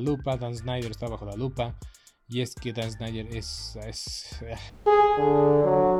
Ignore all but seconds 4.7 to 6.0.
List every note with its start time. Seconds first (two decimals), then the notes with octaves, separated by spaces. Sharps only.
4.87 G#4
5.17 D3
5.64 F#3